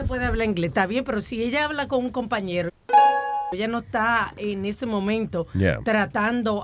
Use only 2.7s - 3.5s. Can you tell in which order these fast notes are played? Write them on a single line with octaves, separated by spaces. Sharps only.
B4 G#5 C#5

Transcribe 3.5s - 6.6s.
ella no está en ese momento Yeah. tratando